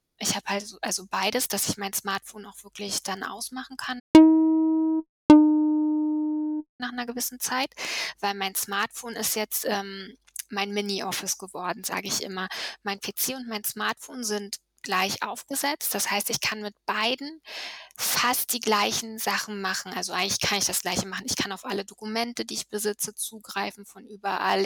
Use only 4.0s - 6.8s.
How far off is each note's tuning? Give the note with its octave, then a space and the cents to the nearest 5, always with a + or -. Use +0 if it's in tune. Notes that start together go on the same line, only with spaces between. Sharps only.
D#4 +40
D#4 -35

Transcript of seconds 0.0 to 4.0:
ich habe halt so, also beides, dass ich mein Smartphone auch wirklich dann ausmachen kann